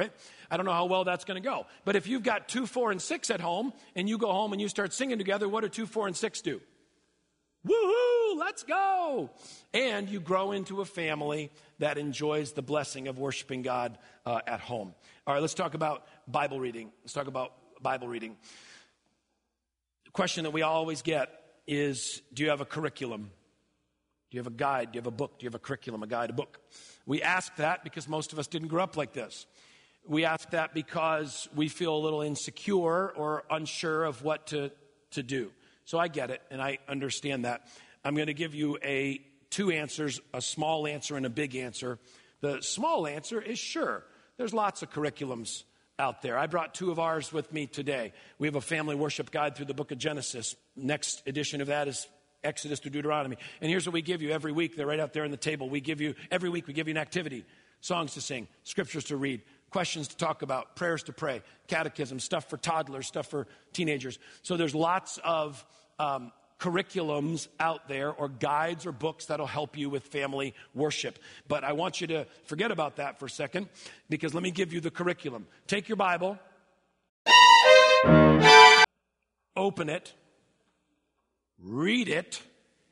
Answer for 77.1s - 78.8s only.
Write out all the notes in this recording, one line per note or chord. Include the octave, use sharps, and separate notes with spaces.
A#5 B5
C5 D#5
D#2 D#3
A4 F#5 A5 B5 D6 G6